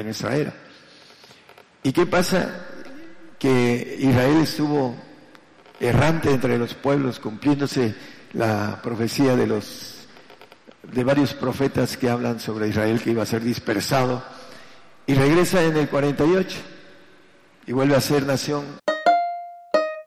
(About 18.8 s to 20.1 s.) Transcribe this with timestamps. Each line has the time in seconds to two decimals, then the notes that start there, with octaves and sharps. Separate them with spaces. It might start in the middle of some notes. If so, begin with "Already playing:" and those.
18.88 D#5
19.06 F5
19.74 D#5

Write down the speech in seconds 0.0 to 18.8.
nuestra era. ¿Y qué pasa? Que Israel estuvo errante entre los pueblos, cumpliéndose la profecía de los de varios profetas que hablan sobre Israel que iba a ser dispersado y regresa en el 48 y vuelve a ser nación